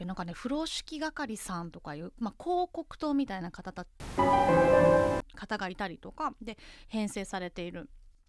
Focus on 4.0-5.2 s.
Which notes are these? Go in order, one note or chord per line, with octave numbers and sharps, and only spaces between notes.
F#2 B5
G5
E3 C5
C5
D5
E3 C5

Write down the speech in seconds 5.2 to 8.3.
方がいたりとかで編成されている。